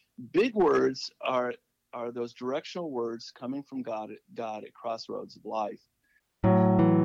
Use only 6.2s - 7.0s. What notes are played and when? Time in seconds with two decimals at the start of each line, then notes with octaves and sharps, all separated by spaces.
6.44 A2 F#3
6.79 E3